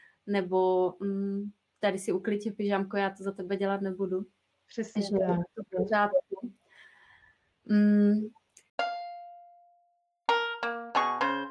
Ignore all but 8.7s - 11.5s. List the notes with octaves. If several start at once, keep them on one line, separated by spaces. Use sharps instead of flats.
F5
A#4
A#3
B2 G#4 C#6
C#3 C5